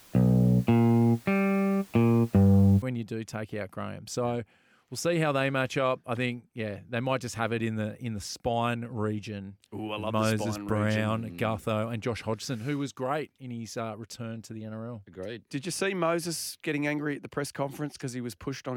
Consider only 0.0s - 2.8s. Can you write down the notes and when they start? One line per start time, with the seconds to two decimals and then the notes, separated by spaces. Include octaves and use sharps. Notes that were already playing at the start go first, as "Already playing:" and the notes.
0.15 B1
0.68 A#2
1.27 G3
1.95 A#2
2.35 G2